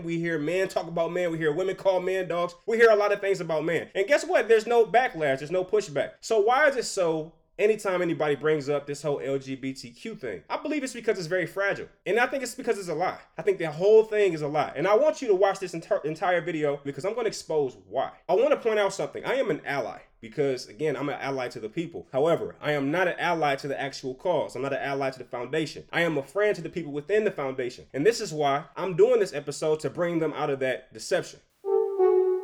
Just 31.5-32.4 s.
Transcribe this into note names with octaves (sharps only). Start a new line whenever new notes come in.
G4 A4
F#4 G#4